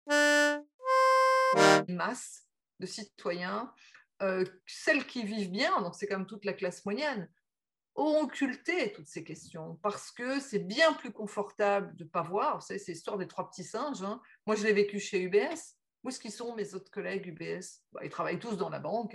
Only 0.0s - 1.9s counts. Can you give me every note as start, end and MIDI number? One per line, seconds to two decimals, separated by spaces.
0.09 0.55 62
0.82 1.54 72
1.55 1.76 51
1.55 1.76 55
1.55 1.76 58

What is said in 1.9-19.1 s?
masses de citoyens, euh, celles qui vivent bien, donc c'est comme toute la classe moyenne, ont occulté toutes ces questions parce que c'est bien plus confortable de ne pas voir. Vous savez, c'est l'histoire des trois petits singes. Hein. Moi, je l'ai vécu chez UBS. Où est-ce qu'ils sont mes autres collègues UBS bah, Ils travaillent tous dans la banque,